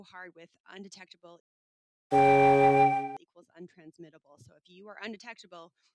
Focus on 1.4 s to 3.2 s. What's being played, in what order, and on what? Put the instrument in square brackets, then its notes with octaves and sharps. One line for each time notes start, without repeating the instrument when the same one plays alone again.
[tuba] C#3 [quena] G5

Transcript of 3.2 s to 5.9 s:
equals untransmittable. So if you are undetectable,